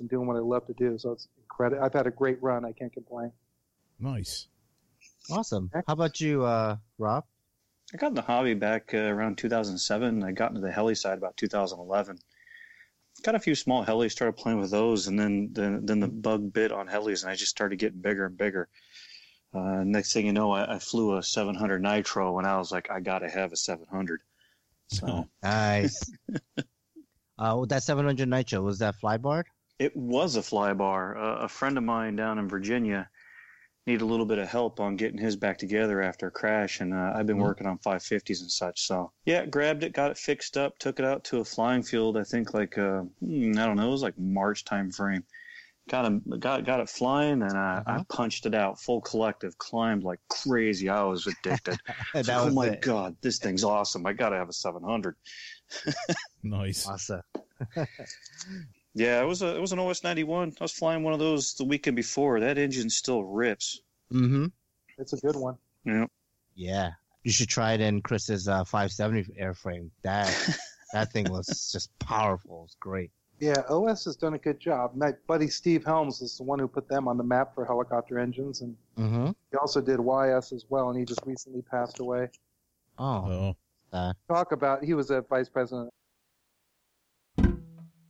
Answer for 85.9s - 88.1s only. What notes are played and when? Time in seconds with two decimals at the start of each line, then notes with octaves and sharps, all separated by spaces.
87.38 B3
87.43 F4
87.48 E3